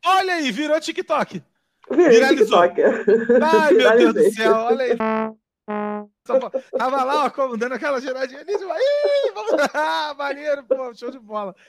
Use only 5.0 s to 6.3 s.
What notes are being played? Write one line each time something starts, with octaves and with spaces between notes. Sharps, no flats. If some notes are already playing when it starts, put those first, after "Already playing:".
Already playing: A3
G#3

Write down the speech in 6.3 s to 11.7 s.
Só... Tava lá, ó, como, dando aquela geradinha ali. Tipo, Ih, vamos... ah, maneiro, pô, show de bola.